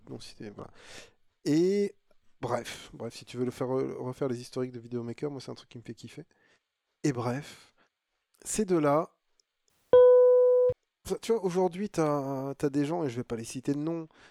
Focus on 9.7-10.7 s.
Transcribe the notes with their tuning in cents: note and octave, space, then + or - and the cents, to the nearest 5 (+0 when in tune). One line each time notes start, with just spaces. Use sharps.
B4 +15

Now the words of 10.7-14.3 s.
tu vois, aujourd'hui, t'as as des gens, et je vais pas les citer de nom,